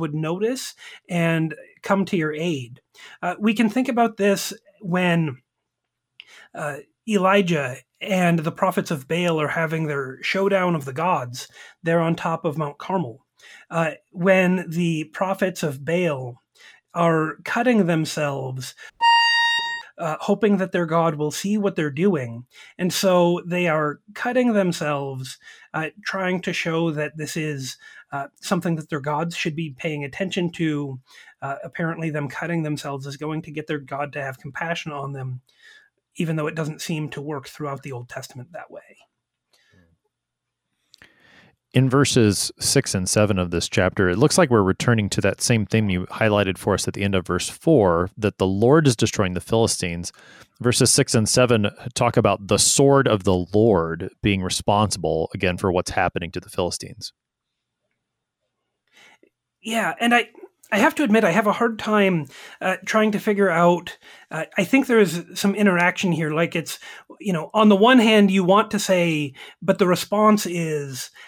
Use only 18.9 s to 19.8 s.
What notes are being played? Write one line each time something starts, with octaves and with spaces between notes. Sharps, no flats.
A#5